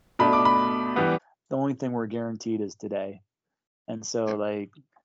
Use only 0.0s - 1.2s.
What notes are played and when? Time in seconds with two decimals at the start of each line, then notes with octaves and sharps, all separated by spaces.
0.19 B2 A3 D4 B5
0.33 D6
0.45 B5
0.96 E3 G3 B3